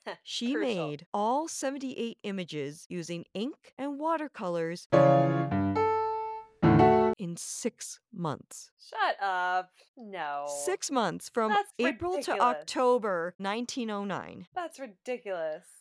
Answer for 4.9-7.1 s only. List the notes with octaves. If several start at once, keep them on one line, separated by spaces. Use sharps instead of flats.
C#3 E3 F3 F4 C#5 D5
G2
A4
E2 A2 D3 D#3
A3 F#4 A4 E5 F#5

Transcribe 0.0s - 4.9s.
she made all 78 images using ink and watercolors